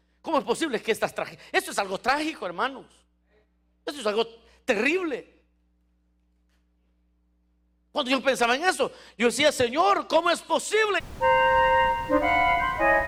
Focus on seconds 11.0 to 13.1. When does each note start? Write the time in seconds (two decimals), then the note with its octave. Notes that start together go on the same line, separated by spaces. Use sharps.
11.20 C5 A#5
12.09 D4 D#4 C5
12.21 F5 F#5 B5 F#6
12.59 B5 C6 G6
12.77 E4 C#5 D#5 G#5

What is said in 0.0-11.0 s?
¿Cómo es posible que estas tragedias? Esto es algo trágico, hermanos. Esto es algo terrible. Cuando yo pensaba en eso, yo decía, Señor, ¿cómo es posible?